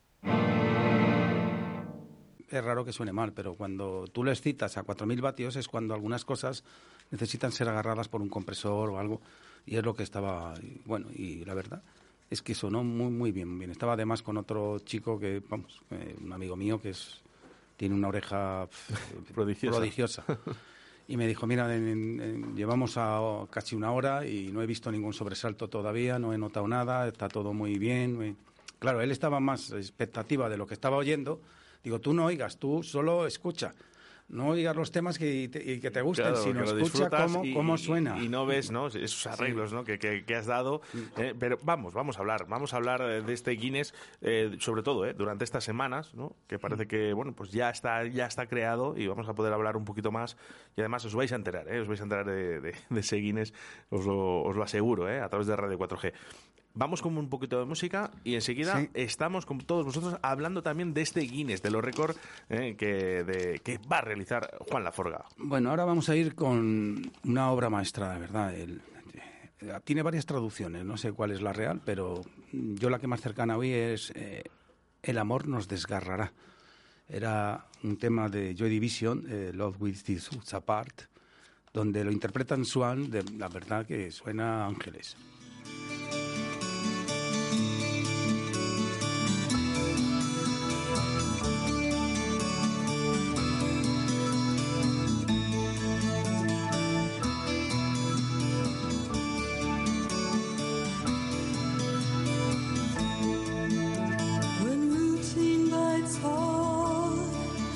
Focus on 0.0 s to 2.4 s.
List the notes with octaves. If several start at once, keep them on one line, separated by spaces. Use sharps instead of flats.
G2 A#2 D3 D#3 F3 A3